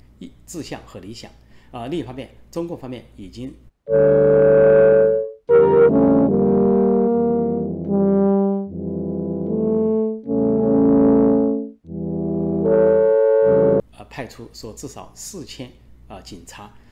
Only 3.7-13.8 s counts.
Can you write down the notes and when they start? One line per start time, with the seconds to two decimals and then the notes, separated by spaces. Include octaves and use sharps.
3.90 D2 D3 G3 A4 C#5
5.49 F2 D3 G3 G4 A#4
5.89 A3 C#4
6.29 G3 A#3
7.09 F2 E3 G3
7.88 G3
8.68 F2 E3 G3
9.47 A3
10.26 E2 C#3 G3 A3 C#4
11.85 E2 E3 G3
12.65 A4 C#5
13.45 F2 C#3 E3 G3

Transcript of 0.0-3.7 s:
意志向和理想。啊，另一方面，中共方面已经